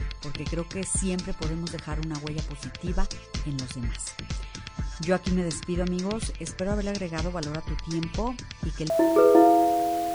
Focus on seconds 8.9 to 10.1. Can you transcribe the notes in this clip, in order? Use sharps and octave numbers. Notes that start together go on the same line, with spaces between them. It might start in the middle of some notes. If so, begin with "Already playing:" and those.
Already playing: E5
E4
G#4 B4
E4 F5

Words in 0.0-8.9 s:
porque creo que siempre podemos dejar una huella positiva en los demás. Yo aquí me despido amigos, espero haber agregado valor a tu tiempo y que el